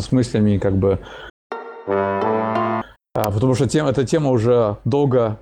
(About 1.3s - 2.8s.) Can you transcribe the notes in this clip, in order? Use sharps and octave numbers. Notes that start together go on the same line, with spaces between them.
A#4
G2
A2 A4
F4